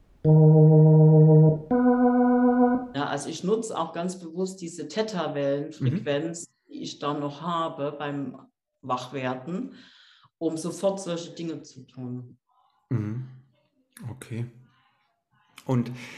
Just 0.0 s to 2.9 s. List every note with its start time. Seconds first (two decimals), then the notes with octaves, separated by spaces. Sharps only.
0.25 D#3
1.71 B3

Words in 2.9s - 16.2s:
Ja. Also ich nutze auch ganz bewusst diese Theta-Wellenfrequenz, mhm. die ich da noch habe beim Wachwerden, um sofort solche Dinge zu tun. Mhm. Okay. Und